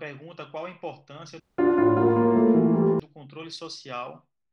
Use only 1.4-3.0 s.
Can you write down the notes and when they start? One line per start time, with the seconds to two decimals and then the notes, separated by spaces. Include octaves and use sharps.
1.58 D4 F4
1.78 A2 F4
1.97 A#3 F4
2.16 A#3
2.35 A3
2.54 E3
2.74 G3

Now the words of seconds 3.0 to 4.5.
do controle social